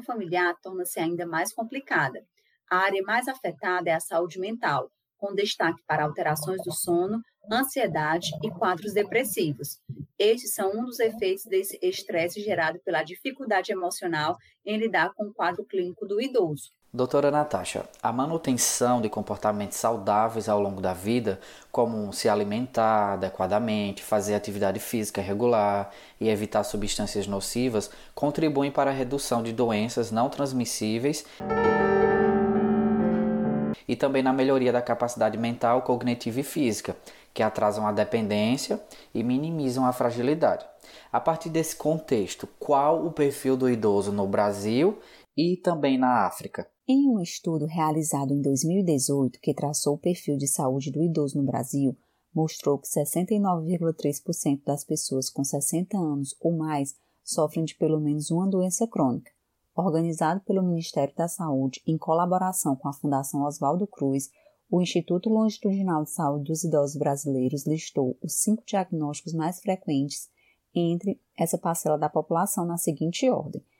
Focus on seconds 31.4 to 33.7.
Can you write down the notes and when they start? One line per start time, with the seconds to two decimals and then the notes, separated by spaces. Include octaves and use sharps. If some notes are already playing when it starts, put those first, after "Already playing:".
Already playing: E1
31.50 A4
31.57 A#4
31.64 E1 A4
31.80 G4
32.01 A4
32.10 D2 G4
32.55 D2
32.99 F3
33.45 D3